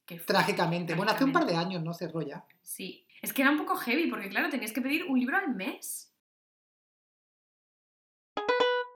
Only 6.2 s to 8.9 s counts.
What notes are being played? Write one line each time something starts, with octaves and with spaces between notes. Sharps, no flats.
G#4
B4
B4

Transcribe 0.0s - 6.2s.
Qué Trágicamente. Bueno, hace un par de años no cerró ya. Sí. Es que era un poco heavy, porque claro, tenías que pedir un libro al mes.